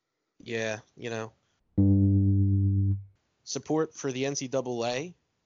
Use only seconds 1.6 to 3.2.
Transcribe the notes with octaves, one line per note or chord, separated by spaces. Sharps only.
G2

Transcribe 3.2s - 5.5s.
support for the NCAA